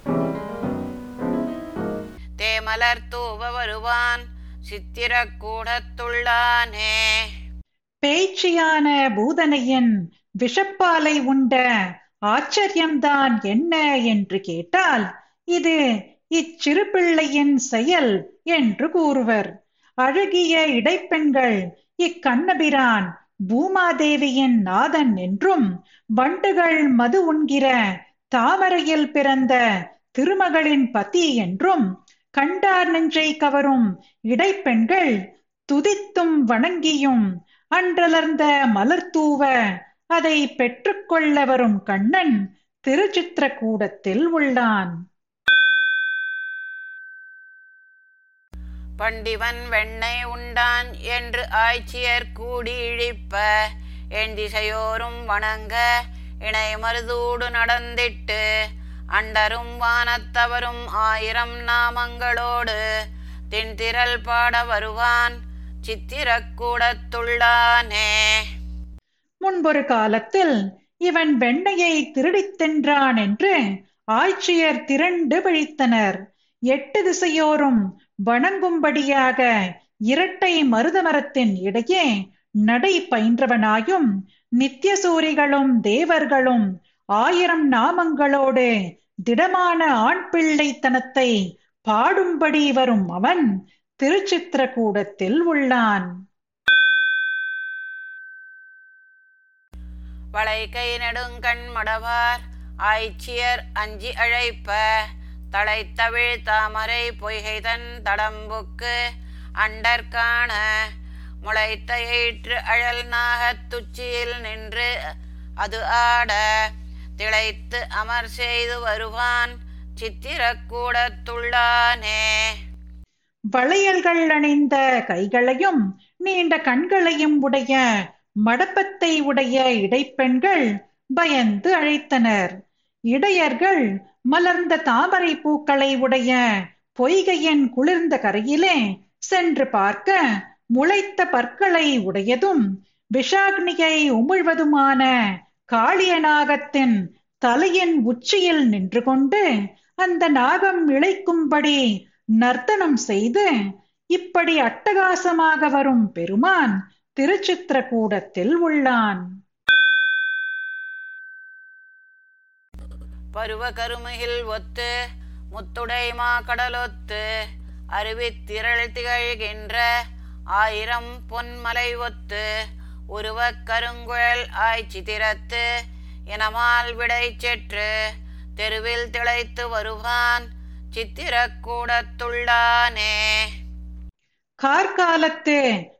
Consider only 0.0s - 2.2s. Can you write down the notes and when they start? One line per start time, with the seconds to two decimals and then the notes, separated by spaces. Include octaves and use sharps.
0.06 C3 E3 G3 G#3 C#4
0.20 G3
0.35 G#3
0.49 A#3
0.62 F#2 D#3 F#3 B3
1.19 C#3 F3 G#3 B3 C4
1.33 E4
1.47 D#4
1.76 G#2 F3 A#3 D#4 F#4